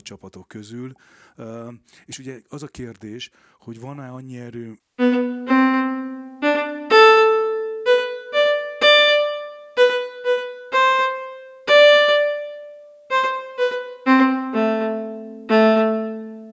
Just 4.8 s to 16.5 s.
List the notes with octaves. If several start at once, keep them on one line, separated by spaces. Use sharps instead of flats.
B3
C4
D4
A4
B4
D5
D5
B4
B4
C5
D5
C5
B4
C4
A3
A3